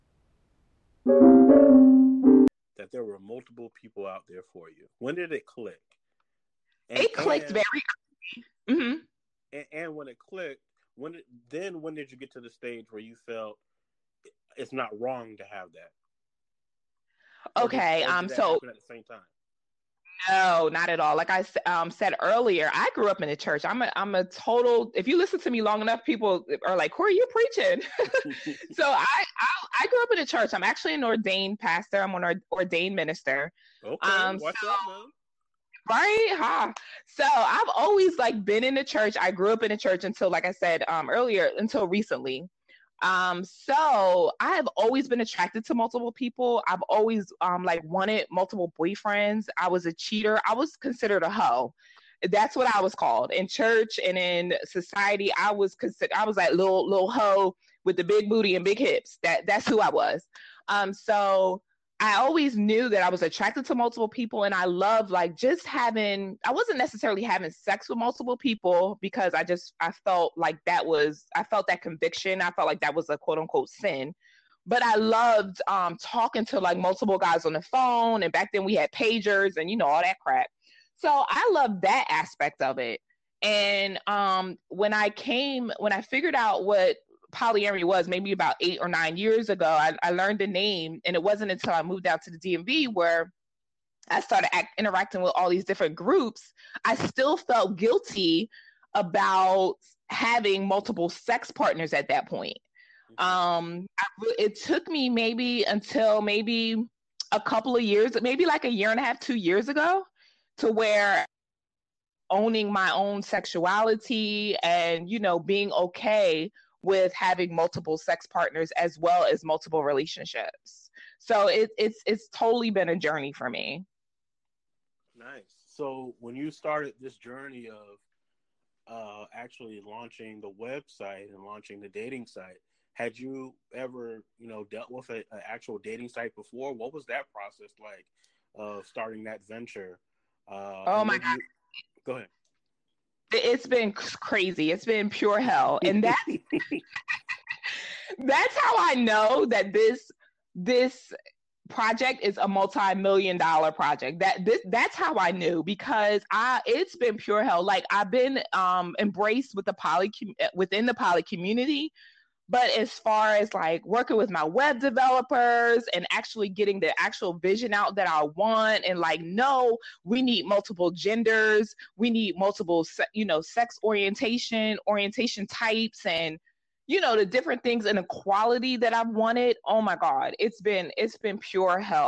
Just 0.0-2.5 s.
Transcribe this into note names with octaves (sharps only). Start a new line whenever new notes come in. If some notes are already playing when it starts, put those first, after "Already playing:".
B3 G4 G#4 C#5
B3 C4 E4 G4 F5
C#4 A4 C#5 D5 E5
C4
B3 C4 D4 G4 A4